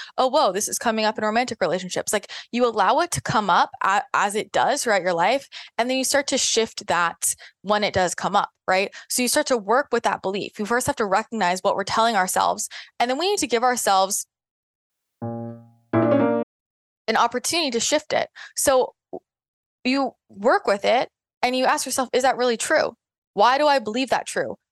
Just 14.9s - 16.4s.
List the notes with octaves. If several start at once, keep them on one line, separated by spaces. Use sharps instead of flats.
A#2
A#2 E4
D4
C#4
A#3 D4